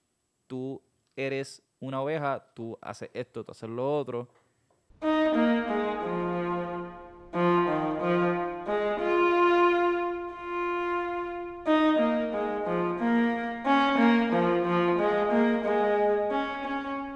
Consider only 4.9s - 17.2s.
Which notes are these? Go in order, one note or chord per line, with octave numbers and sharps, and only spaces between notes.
D#4
A#3
G#3
F3
F3
D#3
F3
G#3
F4
F4
D#4
A#3
G#3
F3
A#3
C#4
A#3
F3
F3
G#3
A#3
G#3
C#4
C#4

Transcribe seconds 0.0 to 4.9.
tú eres una oveja, tú haces esto, tú haces lo otro.